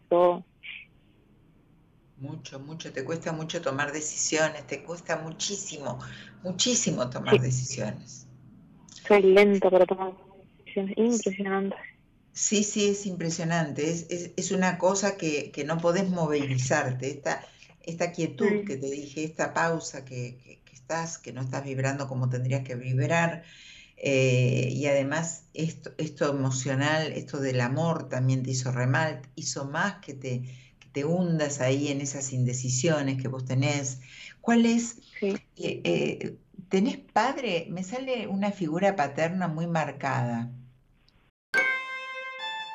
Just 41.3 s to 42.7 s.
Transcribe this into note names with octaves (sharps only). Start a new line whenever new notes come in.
C5 G6 C#7
A5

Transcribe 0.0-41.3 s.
Yo, Mucho, mucho. Te cuesta mucho tomar decisiones. Te cuesta muchísimo, muchísimo tomar Sí. decisiones. soy lenta para tomar decisiones. Impresionante. Sí, sí, es impresionante. Es, es, es una cosa que, que no podés movilizarte. Esta, esta quietud que te dije, esta pausa que, que- que estás, que no estás vibrando como tendrías que vibrar. eh, y además esto, esto emocional, esto del amor también te hizo re mal, hizo más que te, que te hundas ahí en esas indecisiones que vos tenés. ¿Cuál es? Sí. eh, eh, ¿tenés padre? Me sale una figura paterna muy marcada.